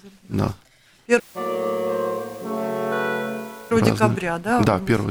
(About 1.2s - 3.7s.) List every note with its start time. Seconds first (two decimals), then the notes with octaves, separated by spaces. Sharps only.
1.35 A2 F#3 A#3 D5
1.88 C5
2.40 C#3 F#3 A3
2.91 B4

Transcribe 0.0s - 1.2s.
Да. 1